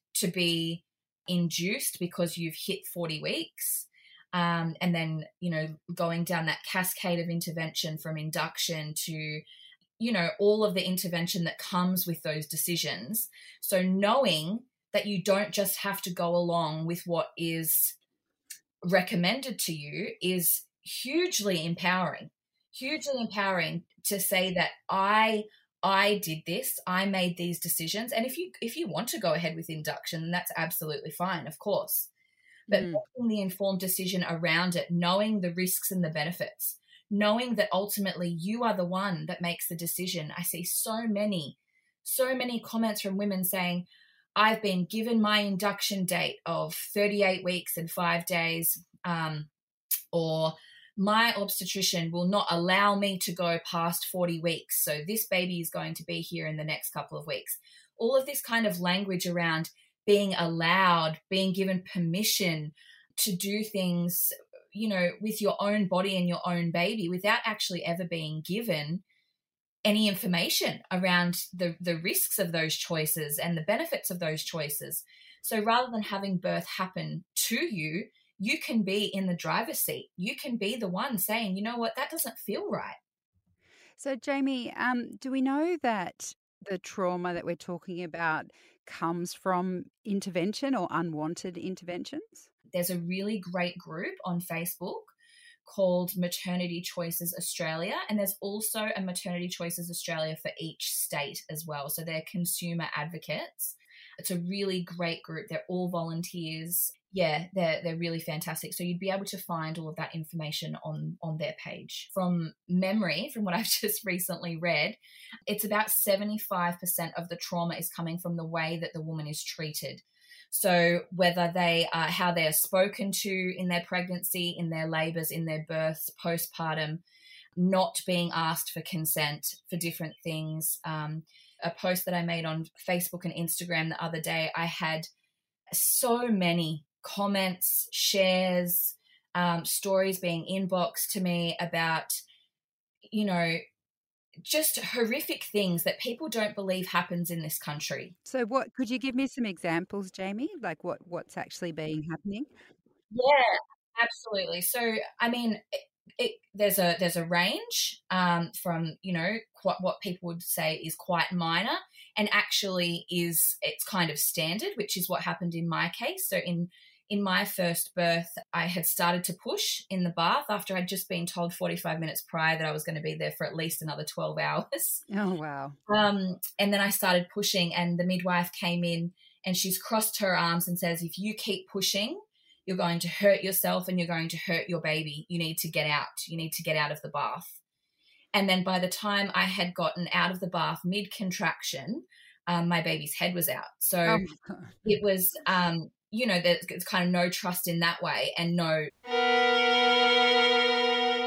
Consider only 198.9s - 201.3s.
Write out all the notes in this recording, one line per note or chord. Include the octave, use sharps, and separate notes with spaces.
B3 A#4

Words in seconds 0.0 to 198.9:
to be induced because you've hit 40 weeks. Um, and then, you know, going down that cascade of intervention from induction to, you know, all of the intervention that comes with those decisions. So knowing that you don't just have to go along with what is recommended to you is hugely empowering, hugely empowering to say that I I did this, I made these decisions. And if you if you want to go ahead with induction, that's absolutely fine, of course. But mm. making the informed decision around it, knowing the risks and the benefits, knowing that ultimately you are the one that makes the decision. I see so many, so many comments from women saying, I've been given my induction date of 38 weeks and five days, um, or my obstetrician will not allow me to go past 40 weeks. So this baby is going to be here in the next couple of weeks. All of this kind of language around being allowed, being given permission to do things, you know, with your own body and your own baby without actually ever being given any information around the, the risks of those choices and the benefits of those choices. So rather than having birth happen to you, you can be in the driver's seat. You can be the one saying, you know what, that doesn't feel right. So, Jamie, um, do we know that the trauma that we're talking about comes from intervention or unwanted interventions? There's a really great group on Facebook called Maternity Choices Australia, and there's also a Maternity Choices Australia for each state as well. So they're consumer advocates. It's a really great group. They're all volunteers. Yeah, they're they're really fantastic. So you'd be able to find all of that information on on their page. From memory, from what I've just recently read, it's about 75% of the trauma is coming from the way that the woman is treated. So whether they are how they are spoken to in their pregnancy, in their labors, in their births, postpartum, not being asked for consent for different things. Um, a post that I made on Facebook and Instagram the other day, I had so many comments, shares, um, stories being inboxed to me about, you know, just horrific things that people don't believe happens in this country. So what could you give me some examples, Jamie? Like what what's actually being happening? Yeah, absolutely. So I mean it, there's a there's a range um, from you know what people would say is quite minor and actually is it's kind of standard, which is what happened in my case. So in in my first birth, I had started to push in the bath after I'd just been told 45 minutes prior that I was going to be there for at least another 12 hours. Oh, wow. Um, and then I started pushing, and the midwife came in and she's crossed her arms and says, If you keep pushing, you're going to hurt yourself and you're going to hurt your baby. You need to get out. You need to get out of the bath. And then by the time I had gotten out of the bath mid contraction, um, my baby's head was out. So oh it was um, you know there's kind of no trust in that way and no